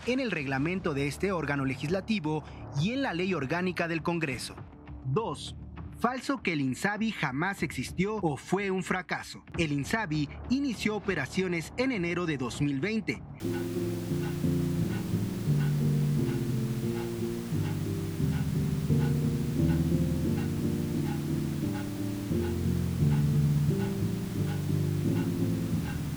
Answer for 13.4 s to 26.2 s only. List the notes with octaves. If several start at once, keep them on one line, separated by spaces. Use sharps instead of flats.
A2 F3 C4 F4
A2 F3 C4 F4
F2 D3 F3
F2 D3 F3
A#1 A2 G3
A#1 A2 G3
D2 D3 G3 A#3
D2 D3 G3 A#3
C2 A#2 A3
C2 A#2 A3
A#2 F3 A#3 F4
A#2 F3 A#3 F4
G1 G2 E3
G1 G2 E3
E1 D2 C3 G3
E1 D2 C3 G3
E1 D2 C3 F3 A#3
E1 D2 C3 F3 A#3
E1 E2 D3 F3 C4
E1 E2 D3 F3 C4
G2 D3 F3 A#3 D4
G2 D3 F3 A#3 D4
F2 D3 A3 E4
F2 D3 A3 E4
A2 G3 D4
A2 G3 D4
F1 F2 C3 F3 A#3
F1 F2 C3 F3 A#3
E1 D2 D3 A3
E1 D2 D3 A3
A#1 A2 G3
A#1 A2 G3
G2 D3 F3
G2 D3 F3
A1 A2 F3 A3 C4
A1 A2 F3 A3 C4
E1 D2 D3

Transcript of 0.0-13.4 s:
en el reglamento de este órgano legislativo y en la ley orgánica del Congreso. 2. Falso que el INSABI jamás existió o fue un fracaso. El INSABI inició operaciones en enero de 2020.